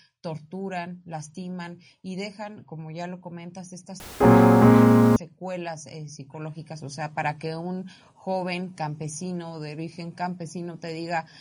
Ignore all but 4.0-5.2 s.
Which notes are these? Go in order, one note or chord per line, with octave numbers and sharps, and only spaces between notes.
A#2 F#3 C4 G#4
A#2 G#3 C4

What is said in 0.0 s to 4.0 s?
torturan, lastiman y dejan, como ya lo comentas, estas